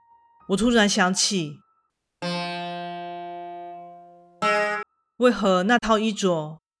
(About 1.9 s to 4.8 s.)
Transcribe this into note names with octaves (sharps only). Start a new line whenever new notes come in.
F3
G#3 E6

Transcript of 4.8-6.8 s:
为何那套衣着